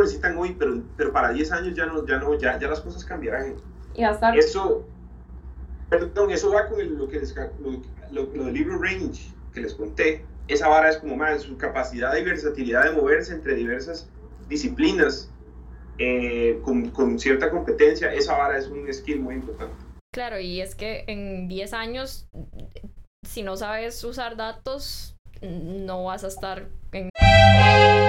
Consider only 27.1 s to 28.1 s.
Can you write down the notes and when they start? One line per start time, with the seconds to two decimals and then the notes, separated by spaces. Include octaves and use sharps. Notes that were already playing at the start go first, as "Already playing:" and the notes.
27.21 G2 E5 G5
27.58 G#4 C5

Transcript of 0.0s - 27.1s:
necesitan hoy, pero, pero para 10 años ya no, ya no, ya, ya las cosas cambiarán. Y hasta... Eso, perdón, eso va con lo, que lo, del libro Range que les conté. Esa vara es como más su capacidad y versatilidad de moverse entre diversas disciplinas eh, con, con, cierta competencia. Esa vara es un skill muy importante. Claro, y es que en 10 años, si no sabes usar datos, no vas a estar en